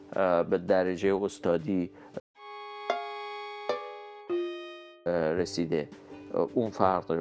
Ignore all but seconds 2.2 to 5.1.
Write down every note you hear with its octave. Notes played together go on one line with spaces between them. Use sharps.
G#4 C#6
F5
B4 D5
F4 D#5